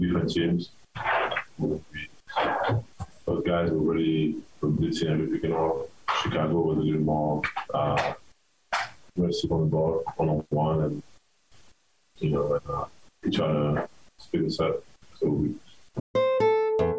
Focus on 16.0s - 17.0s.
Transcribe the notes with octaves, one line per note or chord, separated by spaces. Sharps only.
C5
A4
E2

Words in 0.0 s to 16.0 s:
different teams. Those guys were really blitzing every pick and roll. Chicago was a little more uh, on the ball, one on one, and you know, and, uh, we try to speed us up. So we,